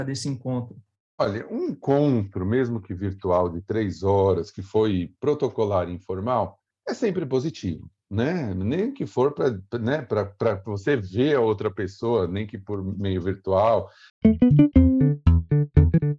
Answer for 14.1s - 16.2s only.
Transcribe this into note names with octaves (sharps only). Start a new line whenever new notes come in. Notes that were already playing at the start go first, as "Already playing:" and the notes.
E2 A3
B3
D3
D4
E2 C4
D3
E2
D3
E2 D3
E3
D3